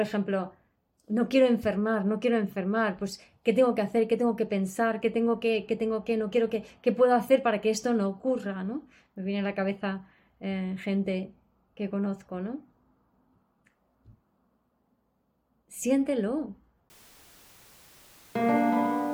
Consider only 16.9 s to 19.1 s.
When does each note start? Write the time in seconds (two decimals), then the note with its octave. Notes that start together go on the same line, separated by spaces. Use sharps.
18.35 A#3
18.49 D4
18.72 B3